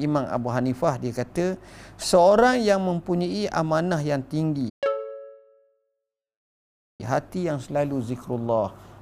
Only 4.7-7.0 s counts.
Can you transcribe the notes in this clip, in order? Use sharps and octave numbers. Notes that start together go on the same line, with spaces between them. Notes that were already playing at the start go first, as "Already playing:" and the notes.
A4 C#5